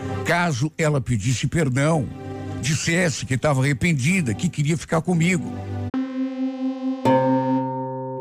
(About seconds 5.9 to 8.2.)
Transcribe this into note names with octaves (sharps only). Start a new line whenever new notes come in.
C4
C3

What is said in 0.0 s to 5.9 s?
Caso ela pedisse perdão, dissesse que estava arrependida, que queria ficar comigo.